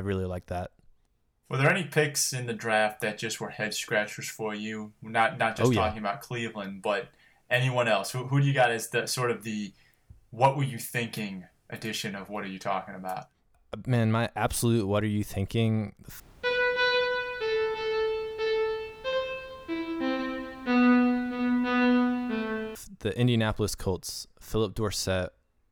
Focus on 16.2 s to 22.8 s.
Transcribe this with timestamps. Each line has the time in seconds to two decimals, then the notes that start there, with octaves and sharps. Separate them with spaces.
16.44 B4
16.77 B4
17.41 A4
17.74 A4
18.39 A4
19.05 C5
19.69 E4
20.01 C4
20.67 B3
21.31 B3
21.64 B3
22.30 A3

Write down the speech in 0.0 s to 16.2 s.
really like that. Were there any picks in the draft that just were head scratchers for you? Not not just oh, talking yeah. about Cleveland, but anyone else. Who, who do you got as the sort of the what were you thinking edition of what are you talking about? Man, my absolute what are you thinking?